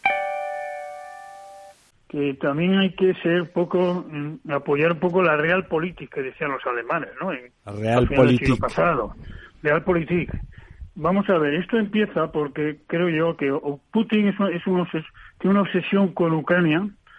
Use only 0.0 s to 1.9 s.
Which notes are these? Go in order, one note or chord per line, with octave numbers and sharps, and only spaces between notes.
D5 F#5 G5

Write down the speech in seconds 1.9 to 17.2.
que también hay que ser poco, mm, apoyar un poco la realpolitik que decían los alemanes, ¿no? En, la realpolitik. pasado. Realpolitik. Vamos a ver, esto empieza porque creo yo que Putin es, es un tiene una obsesión con Ucrania